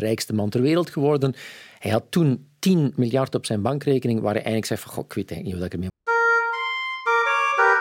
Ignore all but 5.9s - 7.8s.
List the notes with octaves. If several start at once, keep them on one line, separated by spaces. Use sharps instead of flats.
A#4
C6
A#4 D6
C#5 D6
G4 A#4 B4